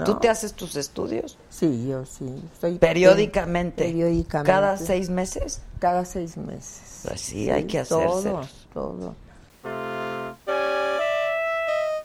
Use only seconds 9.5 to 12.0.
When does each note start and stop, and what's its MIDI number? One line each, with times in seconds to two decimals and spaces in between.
9.63 10.28 48
9.63 10.28 57
9.63 10.28 65
10.48 10.98 61
10.48 10.98 67
10.48 11.35 74
10.48 10.98 80
10.99 11.86 76
11.68 11.98 75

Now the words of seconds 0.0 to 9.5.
¿Tú te haces tus estudios? Sí, yo sí. Periódicamente. Periódicamente. ¿Cada seis meses? Cada seis meses. Pues sí, hay que todo, hacerse. todo.